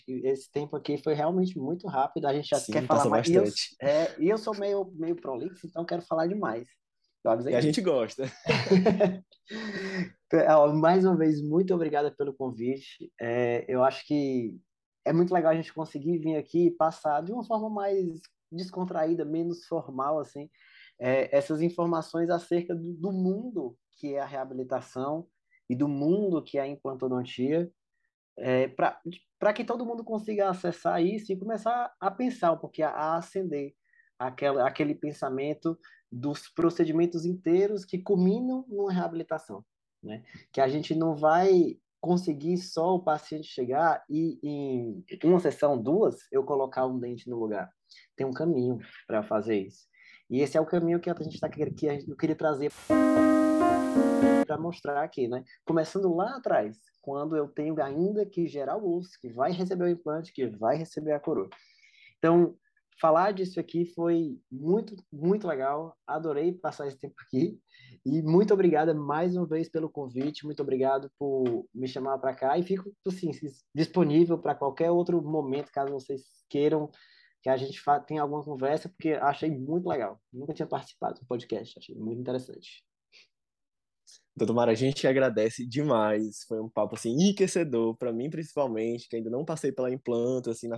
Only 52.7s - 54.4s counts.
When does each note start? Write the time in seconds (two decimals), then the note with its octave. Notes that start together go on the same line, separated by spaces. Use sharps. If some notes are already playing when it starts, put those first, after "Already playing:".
52.90 C4 D#4
53.16 C4 D#4
53.60 F4
53.69 C4 D#4
53.95 A#3 C#4
54.22 A#3 C#4